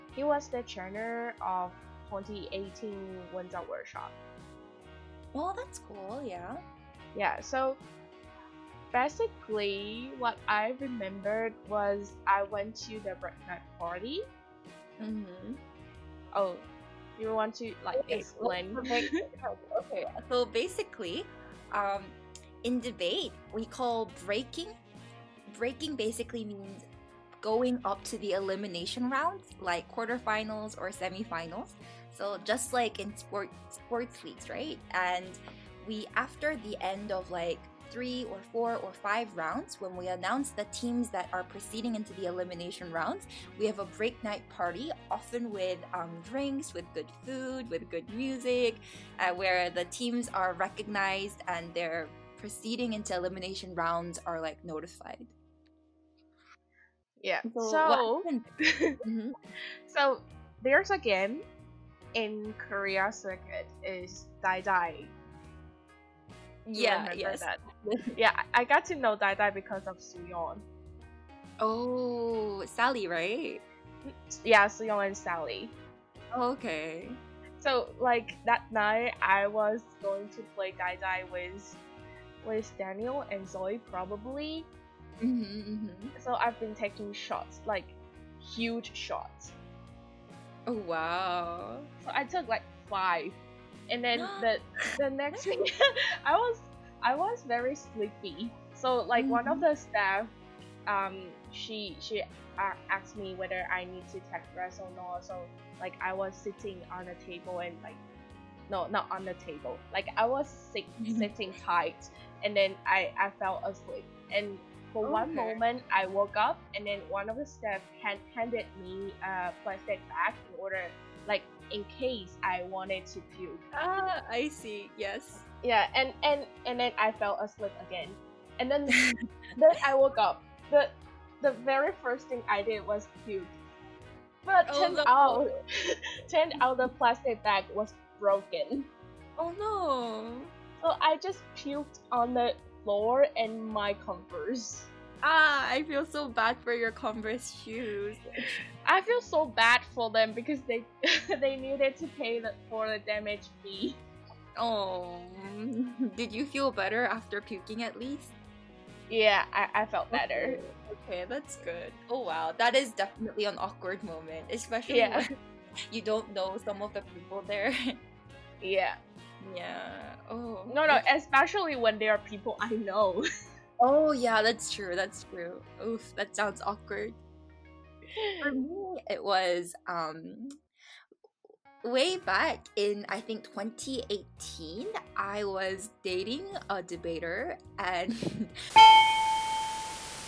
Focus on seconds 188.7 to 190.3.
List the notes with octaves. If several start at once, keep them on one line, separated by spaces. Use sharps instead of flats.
A5 C#7 G7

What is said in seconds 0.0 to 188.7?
he was the trainer of 2018 Wenzao Workshop. well, that's cool. Yeah. Yeah, so basically what I remembered was I went to the breakfast party. Mm-hmm. Oh, you want to like Okay, explain? okay. So basically, um, in debate, we call breaking. Breaking basically means going up to the elimination rounds, like quarterfinals or semifinals. So just like in sport sports leagues, right? And we after the end of like three or four or five rounds, when we announce the teams that are proceeding into the elimination rounds, we have a break night party, often with um, drinks, with good food, with good music, uh, where the teams are recognized and their proceeding into elimination rounds are like notified. Yeah. So, So? Mhm. so there's a game in Korea circuit is Dai Dai. Yeah, yes. that? Yeah, I got to know Dai Dai because of Suyeon. Oh, Sally, right? Yeah, Suyeon and Sally. Okay. So like that night, I was going to play Dai Dai with with Daniel and Zoe probably. Mm-hmm, mm-hmm. So I've been taking shots, like huge shots. Oh wow. So I took like five, and then the the next thing, I was I was very sleepy. So like one of the staff, um, she she uh, asked me whether I need to take rest or not. So like I was sitting on the table and like, no, not on the table. Like I was sit, Mhm. sitting tight, and then I I fell asleep. And for one moment, I woke up, and then one of the staff hand, handed me a plastic bag in order, like in case I wanted to puke. Ah, I see. Yes. Yeah, and and and then I fell asleep again, and then then I woke up. the The very first thing I did was puke, but Oh, turned no. out turned out the plastic bag was broken. Oh no. So I just puked on the floor and my Converse. Ah, I feel so bad for your Converse shoes. I feel so bad for them because they they needed to pay the, for the damage fee. Oh, did you feel better after puking at least? Yeah, I, I felt better. Okay, that's good. Oh wow, that is definitely an awkward moment, especially Yeah. when you don't know some of the people there. Yeah. yeah. Oh. No, no, especially when there are people I know. Oh yeah, that's true. That's true. Oof, that sounds awkward. For me, it was um way back in I think 2018. I was dating a debater, and